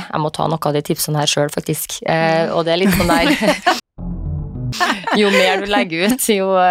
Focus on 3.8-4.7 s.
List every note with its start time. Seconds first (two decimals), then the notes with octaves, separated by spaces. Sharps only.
3.98 F1
4.11 E2
4.25 D3
4.38 G1
4.55 B2